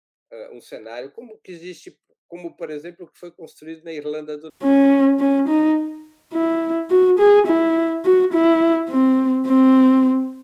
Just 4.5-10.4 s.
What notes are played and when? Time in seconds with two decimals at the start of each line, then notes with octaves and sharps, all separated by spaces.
4.63 C#4
5.20 C#4
5.48 D#4
6.33 E4
6.90 F#4
7.19 G#4
7.47 E4
8.05 F#4
8.33 E4
8.90 C4
9.47 C4